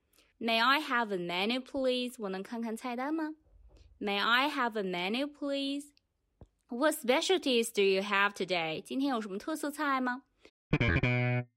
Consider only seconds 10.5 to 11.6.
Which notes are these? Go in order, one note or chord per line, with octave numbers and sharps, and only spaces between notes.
D3
A#2
E2
C3
B2